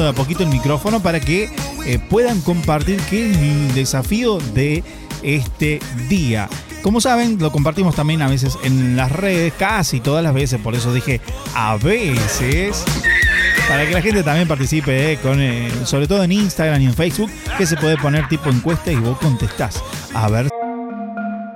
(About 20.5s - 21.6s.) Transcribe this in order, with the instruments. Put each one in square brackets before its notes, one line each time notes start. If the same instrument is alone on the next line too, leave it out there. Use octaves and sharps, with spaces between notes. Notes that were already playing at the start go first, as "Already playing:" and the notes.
Already playing: [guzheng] A#3
[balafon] B3
G#3
G#3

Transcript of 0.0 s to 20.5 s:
de a poquito el micrófono para que eh, puedan compartir qué es el desafío de este día. Como saben, lo compartimos también a veces en las redes, casi todas las veces, por eso dije a veces. Para que la gente también participe, eh, con, eh, sobre todo en Instagram y en Facebook, que se puede poner tipo encuesta y vos contestás. A ver